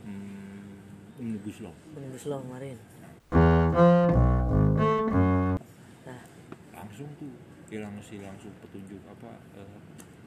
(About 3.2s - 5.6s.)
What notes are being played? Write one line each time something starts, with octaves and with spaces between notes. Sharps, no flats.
E2
F3
B1
G#1
A3
F#2